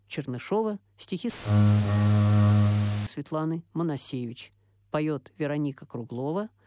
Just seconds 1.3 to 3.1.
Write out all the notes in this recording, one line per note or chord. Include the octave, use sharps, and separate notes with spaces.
G#2
G#2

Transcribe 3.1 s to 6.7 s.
Светланы Моносевич. Поет Вероника Круглова.